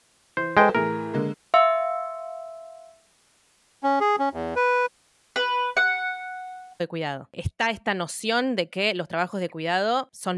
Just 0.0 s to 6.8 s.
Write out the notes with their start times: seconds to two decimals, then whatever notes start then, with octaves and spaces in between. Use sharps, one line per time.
0.37 E3 C5
0.57 G#3 A4 B4 C5 G5
0.75 A2 E3 G#4 A#4
1.13 D3 G#3 A#3
1.54 E5 F5 C6 E6 C#7
3.84 C#4
4.00 G#4
4.19 C#4
4.33 E2
4.56 B4
5.36 B4
5.77 F#5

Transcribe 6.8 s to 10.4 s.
de cuidado. Está esta noción de que los trabajos de cuidado son